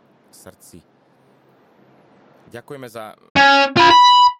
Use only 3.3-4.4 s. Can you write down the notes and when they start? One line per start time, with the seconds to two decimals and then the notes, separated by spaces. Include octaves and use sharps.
3.37 C#4
3.77 F4 B5
3.90 B5